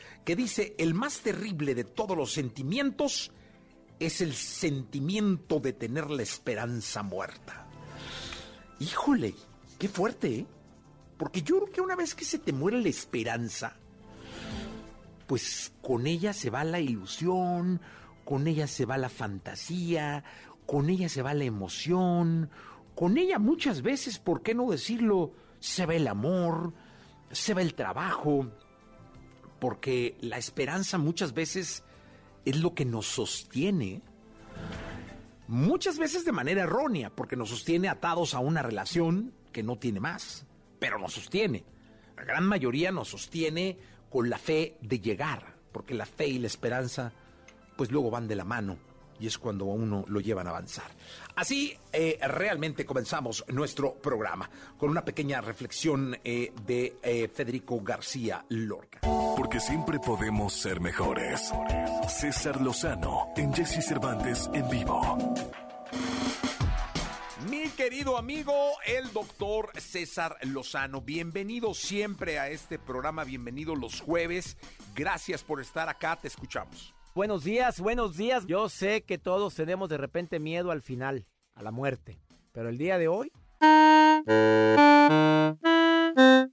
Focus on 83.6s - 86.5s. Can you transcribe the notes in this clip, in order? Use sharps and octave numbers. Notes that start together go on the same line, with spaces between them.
D#4
A2
D4
D#3
E4
C4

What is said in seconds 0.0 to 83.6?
que dice, el más terrible de todos los sentimientos es el sentimiento de tener la esperanza muerta. Híjole, qué fuerte, ¿eh? Porque yo creo que una vez que se te muere la esperanza, pues con ella se va la ilusión, con ella se va la fantasía, con ella se va la emoción, con ella muchas veces, ¿por qué no decirlo? Se va el amor, se va el trabajo, porque la esperanza muchas veces es lo que nos sostiene, muchas veces de manera errónea, porque nos sostiene atados a una relación que no tiene más, pero nos sostiene. La gran mayoría nos sostiene con la fe de llegar, porque la fe y la esperanza pues luego van de la mano y es cuando a uno lo llevan a avanzar. Así eh, realmente comenzamos nuestro programa con una pequeña reflexión eh, de eh, Federico García Lorca. Porque siempre podemos ser mejores. César Lozano en Jesse Cervantes en vivo. Mi querido amigo, el doctor César Lozano, bienvenido siempre a este programa, bienvenido los jueves. Gracias por estar acá, te escuchamos. Buenos días, buenos días. Yo sé que todos tenemos de repente miedo al final, a la muerte. Pero el día de hoy,